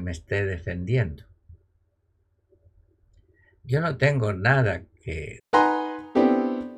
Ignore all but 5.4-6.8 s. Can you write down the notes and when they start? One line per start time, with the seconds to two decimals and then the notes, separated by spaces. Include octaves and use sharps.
5.53 D#4 B4 F#5 G#5 A#5 C6
6.15 B3 C4 D4 E4 G4 A4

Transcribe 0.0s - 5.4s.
me esté defendiendo. Yo no tengo nada que